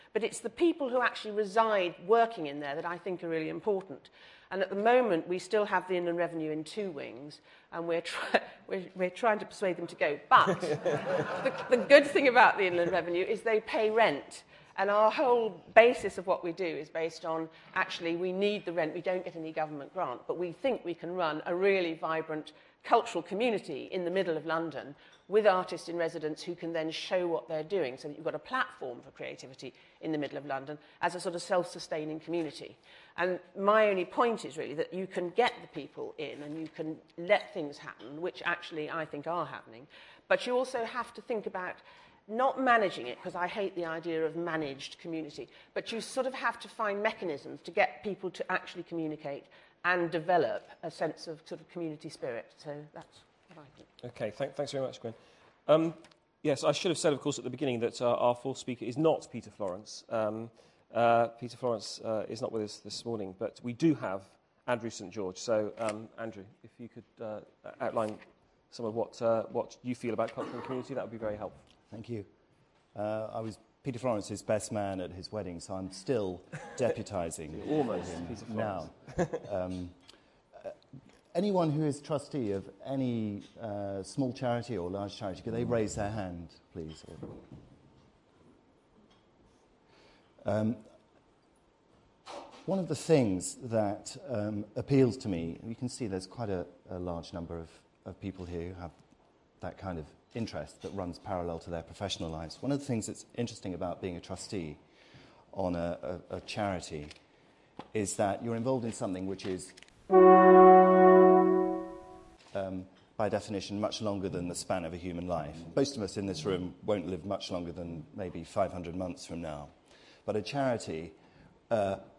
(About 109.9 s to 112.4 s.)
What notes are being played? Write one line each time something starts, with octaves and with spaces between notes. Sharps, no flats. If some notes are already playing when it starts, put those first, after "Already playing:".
F#3 E4 F#4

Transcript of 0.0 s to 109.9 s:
But it's the people who actually reside working in there that I think are really important. And at the moment, we still have the Inland Revenue in two wings, and we're, try- we're, we're trying to persuade them to go. But the, the good thing about the Inland Revenue is they pay rent. And our whole basis of what we do is based on actually we need the rent, we don't get any government grant, but we think we can run a really vibrant cultural community in the middle of London with artists in residence who can then show what they're doing so that you've got a platform for creativity in the middle of London as a sort of self-sustaining community. And my only point is really that you can get the people in and you can let things happen, which actually I think are happening, but you also have to think about not managing it, because I hate the idea of managed community, but you sort of have to find mechanisms to get people to actually communicate and develop a sense of sort of community spirit. So that's what I think. Okay, th- thanks very much, Gwen. Um, yes, I should have said, of course, at the beginning that uh, our fourth speaker is not Peter Florence. Um, uh, Peter Florence uh, is not with us this morning, but we do have Andrew St George. So, um, Andrew, if you could uh, outline some of what, uh, what you feel about culture and community, that would be very helpful. Thank you. Uh, I was Peter Florence's best man at his wedding, so I'm still deputising. Almost. Now, um, uh, anyone who is trustee of any uh, small charity or large charity, could they raise their hand, please? Um, one of the things that um, appeals to me, you can see there's quite a, a large number of, of people here who have that kind of interest that runs parallel to their professional lives. One of the things that's interesting about being a trustee on a, a, a charity is that you're involved in something which is,